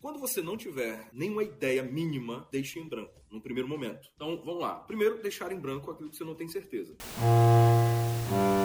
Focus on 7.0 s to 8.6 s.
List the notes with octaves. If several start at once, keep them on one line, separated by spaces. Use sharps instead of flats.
A#2
G2